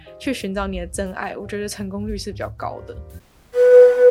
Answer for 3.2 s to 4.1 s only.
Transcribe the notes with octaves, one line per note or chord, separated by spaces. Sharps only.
B4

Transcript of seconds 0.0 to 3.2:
去寻找你的真爱。我觉得成功率是比较高的。